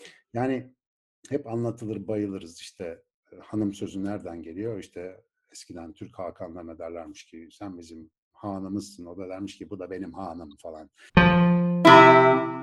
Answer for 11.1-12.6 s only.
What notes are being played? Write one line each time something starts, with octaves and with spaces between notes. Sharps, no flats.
F3
C3 E4